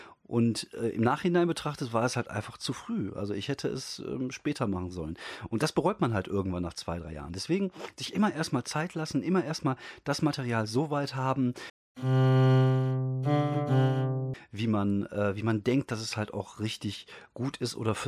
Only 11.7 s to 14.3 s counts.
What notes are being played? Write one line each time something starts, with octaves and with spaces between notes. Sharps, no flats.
C3
D3
C3